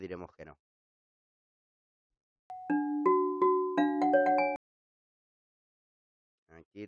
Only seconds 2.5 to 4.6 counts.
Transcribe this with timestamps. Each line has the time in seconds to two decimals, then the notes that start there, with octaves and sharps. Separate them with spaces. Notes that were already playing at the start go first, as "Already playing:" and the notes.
Already playing: F#5
2.70 D4
3.06 F#4
3.42 F#4
3.77 D4 F5
4.02 F#5
4.13 C#5
4.26 F#5
4.38 G#5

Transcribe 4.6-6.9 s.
Aquí